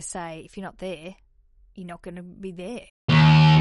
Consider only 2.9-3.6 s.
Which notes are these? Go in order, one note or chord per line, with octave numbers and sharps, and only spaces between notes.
D#2